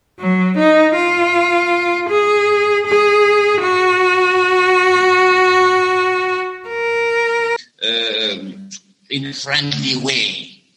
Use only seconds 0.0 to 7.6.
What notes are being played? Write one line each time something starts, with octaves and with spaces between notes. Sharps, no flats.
F#3
D#4
F4
G#4
G#4
F#4
A#4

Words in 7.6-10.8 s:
um, in a friendly way.